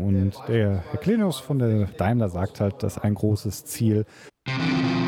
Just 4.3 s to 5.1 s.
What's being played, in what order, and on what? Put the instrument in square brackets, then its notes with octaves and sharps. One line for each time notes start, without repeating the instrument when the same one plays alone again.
[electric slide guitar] C3 [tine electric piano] C4
[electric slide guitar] D3 E3
[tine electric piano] C4
[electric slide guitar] D#3 F3
[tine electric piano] B2 [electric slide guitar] D#3 F3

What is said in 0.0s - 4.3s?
Und der Herr Klinius von der Daimler sagt halt, dass ein großes Ziel